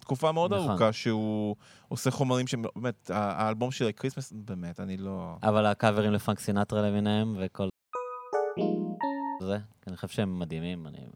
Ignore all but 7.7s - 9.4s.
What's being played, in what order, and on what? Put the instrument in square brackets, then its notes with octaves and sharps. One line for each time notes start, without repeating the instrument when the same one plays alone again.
[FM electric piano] B4 D#6
G#4 A4 D5 F#5
F3 G3 G#3 A#3 D#4 F4
C#4 A5 A#5